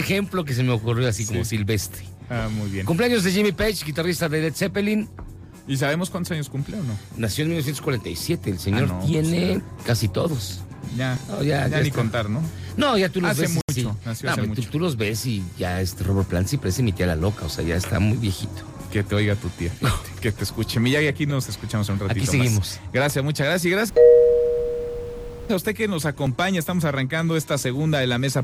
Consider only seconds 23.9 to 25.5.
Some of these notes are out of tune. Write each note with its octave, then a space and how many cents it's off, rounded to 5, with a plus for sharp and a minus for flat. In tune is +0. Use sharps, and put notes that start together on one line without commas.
A#4 +45 D#5 -15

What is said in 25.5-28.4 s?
a usted que nos acompaña. Estamos arrancando esta segunda de la mesa